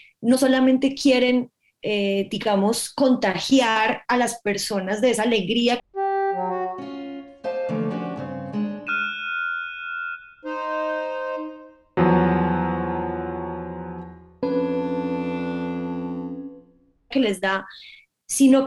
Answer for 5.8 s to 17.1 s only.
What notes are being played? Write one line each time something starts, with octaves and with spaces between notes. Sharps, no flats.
G4
F#3
F#4
C#4 F4
G4 C5 D#5 F5 A5
D3 E3 F3 A3 A#3
F3 B3 C#4 D4 F#4 G4
G2 C#3 C4
D#2 G#3 D4
F6 F#6 D#7 E7
D#4 C5
E2 F3 F#3
F2 C#4 D4 B4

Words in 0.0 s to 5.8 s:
no solamente quieren, eh, digamos, contagiar a las personas de esa alegría